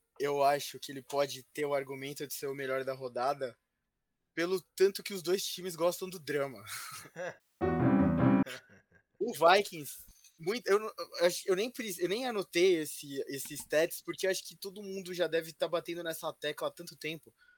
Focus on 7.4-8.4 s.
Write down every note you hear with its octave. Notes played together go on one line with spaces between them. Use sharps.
E2 F#4
C#3 E3 G3 C4
E2
C#3 E3 G3 C4